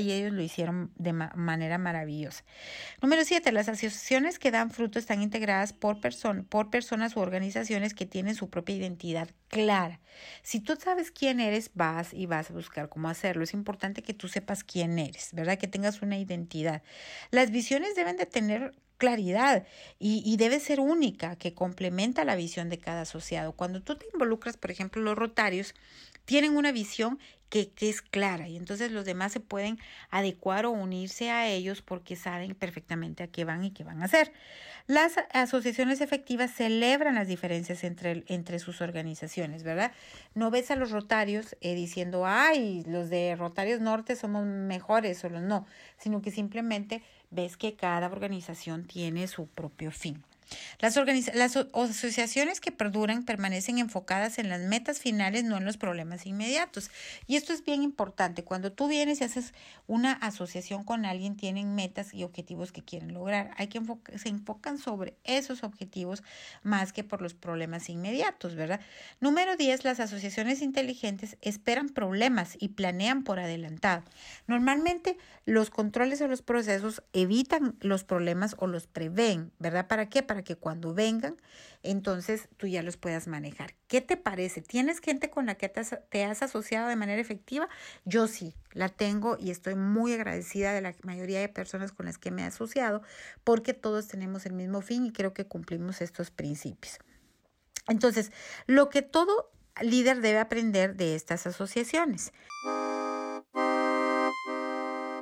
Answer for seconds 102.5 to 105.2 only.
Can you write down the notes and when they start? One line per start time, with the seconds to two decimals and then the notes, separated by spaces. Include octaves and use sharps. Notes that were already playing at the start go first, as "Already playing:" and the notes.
Already playing: D6
102.64 C4 D#4 G#4
103.55 C4 D#4 G4 C6
104.46 C4 D#4 G4